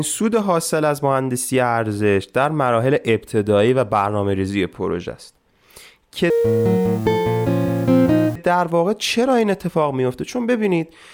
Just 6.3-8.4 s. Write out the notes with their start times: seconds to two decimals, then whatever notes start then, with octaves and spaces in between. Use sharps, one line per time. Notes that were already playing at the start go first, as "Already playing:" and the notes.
Already playing: A#4
6.44 A2
6.66 F#3
6.85 A2
7.06 F3 A4
7.26 A#2
7.46 F3 C#4
7.68 A#2
7.88 F3 C4
8.08 A#2 D#4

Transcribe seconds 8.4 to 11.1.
در واقع چرا این اتفاق میفته چون ببینید